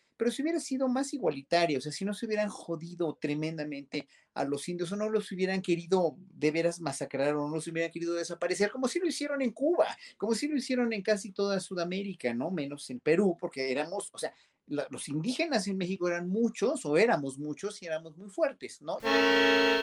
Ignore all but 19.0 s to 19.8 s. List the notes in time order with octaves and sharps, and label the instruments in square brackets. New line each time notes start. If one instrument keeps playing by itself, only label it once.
[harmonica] A3 C#4 A#4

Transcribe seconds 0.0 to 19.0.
pero si hubiera sido más igualitario, o sea, si no se hubieran jodido tremendamente a los indios o no los hubieran querido de veras masacrar o no los hubieran querido desaparecer, como si lo hicieron en Cuba, como si lo hicieron en casi toda Sudamérica, ¿no? Menos en Perú, porque éramos, o sea, los indígenas en México eran muchos o éramos muchos y éramos muy fuertes, ¿no?